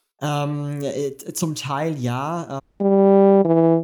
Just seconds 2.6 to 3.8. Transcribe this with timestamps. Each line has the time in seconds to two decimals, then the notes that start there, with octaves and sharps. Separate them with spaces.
2.81 G3
3.44 E3